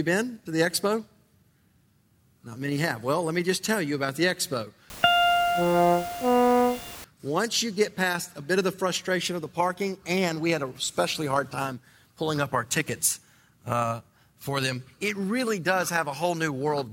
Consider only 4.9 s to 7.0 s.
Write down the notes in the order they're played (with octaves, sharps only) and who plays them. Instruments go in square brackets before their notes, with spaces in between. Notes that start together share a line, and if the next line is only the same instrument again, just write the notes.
[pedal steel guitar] F5
[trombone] F3
B3